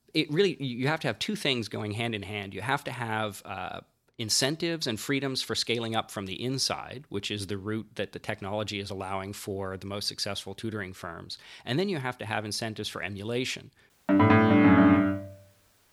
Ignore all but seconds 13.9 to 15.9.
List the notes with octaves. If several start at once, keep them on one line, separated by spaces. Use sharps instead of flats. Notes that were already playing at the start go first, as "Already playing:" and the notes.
G2
A2
A2
G2
F#2
G2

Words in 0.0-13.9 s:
it really you have to have two things going hand in hand. You have to have uh, incentives and freedoms for scaling up from the inside, which is the route that the technology is allowing for the most successful tutoring firms. And then you have to have incentives for emulation